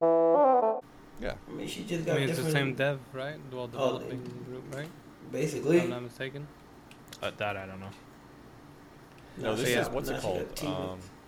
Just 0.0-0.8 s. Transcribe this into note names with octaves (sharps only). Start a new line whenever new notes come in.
E3
D4
C4
B3
A3